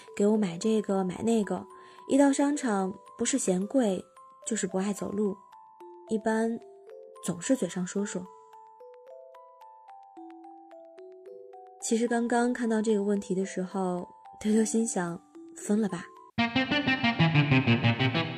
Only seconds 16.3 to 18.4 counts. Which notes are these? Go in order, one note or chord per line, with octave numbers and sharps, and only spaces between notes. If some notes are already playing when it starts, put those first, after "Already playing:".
A#3
C4
D4
C4
A#3
E3
D3
C3
A#2
A#2
C3
E3